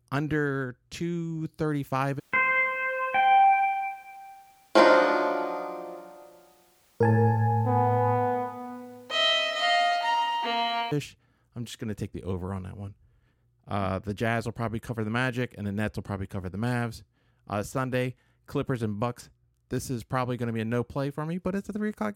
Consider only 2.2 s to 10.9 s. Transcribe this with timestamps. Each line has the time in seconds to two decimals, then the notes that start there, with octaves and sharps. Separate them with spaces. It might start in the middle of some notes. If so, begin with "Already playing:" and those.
2.33 C5
3.14 G5
4.75 F3 F#3 D4 D#4 F4
7.00 A2 A#4 G#5 A5
7.67 B3
9.10 D#5 E5
9.55 D#5 F5
10.03 A#5
10.42 A#3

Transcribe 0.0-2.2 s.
under 235